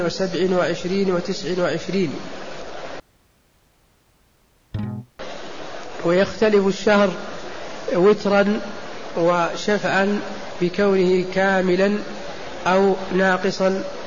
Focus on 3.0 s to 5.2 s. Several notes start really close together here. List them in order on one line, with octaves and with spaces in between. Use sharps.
G#2 G#3 B2